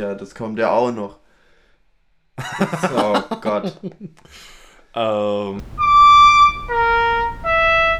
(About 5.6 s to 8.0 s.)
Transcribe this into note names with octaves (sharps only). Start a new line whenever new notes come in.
D6
A#4
E5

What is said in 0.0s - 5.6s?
ja, das kommt ja auch noch. oh Gott. Ähm,